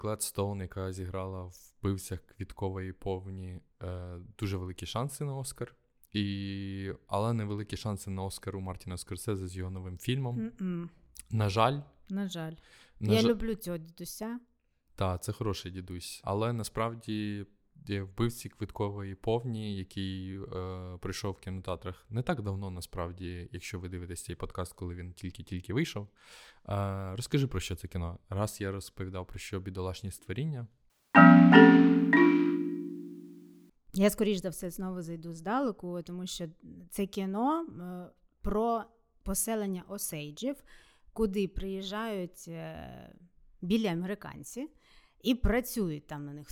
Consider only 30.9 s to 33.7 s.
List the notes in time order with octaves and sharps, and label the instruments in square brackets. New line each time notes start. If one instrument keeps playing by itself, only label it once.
[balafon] F3 G3 B3 C#4
A3 C4 C#4 G4 A4
D4 F4